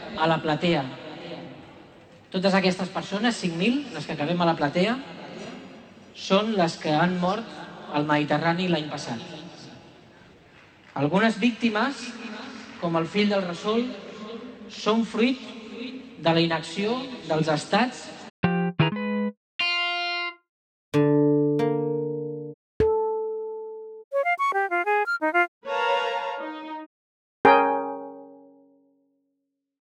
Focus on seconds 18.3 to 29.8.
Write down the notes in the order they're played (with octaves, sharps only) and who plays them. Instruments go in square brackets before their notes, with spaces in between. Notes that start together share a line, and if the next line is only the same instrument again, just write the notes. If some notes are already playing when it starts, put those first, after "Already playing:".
[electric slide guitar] F3 G4
D#3 E4 G#4 B4 A#5
G#3 B4
[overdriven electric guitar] F4
[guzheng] D3
A#3
[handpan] A4
[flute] C#5
F5
C#6
G4
F4
G#4
F6
D#4
F4
[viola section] A#4 B4 C#5 F5 A5 A#5
D#4
[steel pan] C#4 G#4 A#4 G5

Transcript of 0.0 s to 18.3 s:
a la platea. Totes aquestes persones, 5.000, les que acabem a la platea, són les que han mort al Mediterrani l'any passat. Algunes víctimes, com el fill del Rasul, són fruit de la inacció dels estats